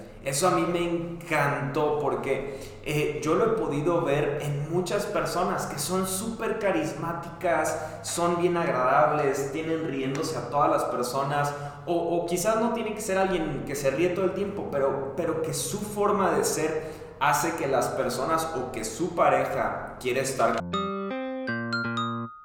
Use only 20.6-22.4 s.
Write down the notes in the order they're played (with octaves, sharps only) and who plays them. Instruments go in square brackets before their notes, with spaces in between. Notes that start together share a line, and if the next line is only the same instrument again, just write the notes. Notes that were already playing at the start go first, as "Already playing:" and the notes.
Already playing: [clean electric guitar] F2
[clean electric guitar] G3 [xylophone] D#6
[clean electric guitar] C4
[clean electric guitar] A#2 [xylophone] G6
[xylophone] F6
[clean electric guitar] A#2
[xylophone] D#6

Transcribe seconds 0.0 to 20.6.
Eso a mí me encantó porque eh, yo lo he podido ver en muchas personas que son súper carismáticas, son bien agradables, tienen riéndose a todas las personas, o, quizás no tiene que ser alguien que se ríe todo el tiempo, pero, pero que su forma de ser hace que las personas o que su pareja quiere estar